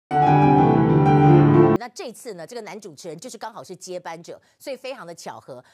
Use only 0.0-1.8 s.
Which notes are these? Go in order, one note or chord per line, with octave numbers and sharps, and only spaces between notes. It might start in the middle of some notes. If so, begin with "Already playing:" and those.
D3 F#5
G#5
G3 G5
C3 G5
E3 A3
D3
G3
D3 G5
F3 G#3
A2
F3 A3